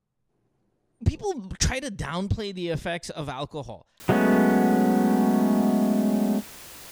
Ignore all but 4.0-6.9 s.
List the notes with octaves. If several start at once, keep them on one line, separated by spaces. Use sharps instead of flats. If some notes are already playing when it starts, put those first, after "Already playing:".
F#3 G#3 A3 B3 C#4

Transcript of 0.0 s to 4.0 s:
people try to downplay the effects of alcohol.